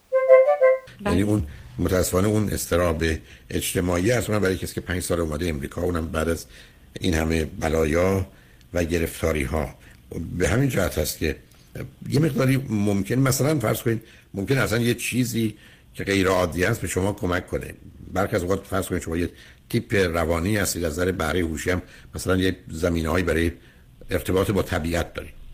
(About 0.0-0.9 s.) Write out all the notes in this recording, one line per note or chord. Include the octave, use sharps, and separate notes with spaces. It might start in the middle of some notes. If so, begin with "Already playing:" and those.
C5
C5 E5
D5 F#5
C5 E5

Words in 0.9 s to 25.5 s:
بله. یعنی اون متاسفانه اون استراب اجتماعی است. من برای کسی که پنج سال اومده امریکا اونم بعد از این همه بلایا و گرفتاری ها به همین جهت هست که یه مقداری ممکن مثلا فرض کنید ممکن اصلا یه چیزی که غیر عادی است به شما کمک کنه. برخی از اوقات فرض کنید شما یه تیپ روانی هستید از نظر بهره هوشی هم مثلا یه زمینه‌ای برای ارتباط با طبیعت دارید.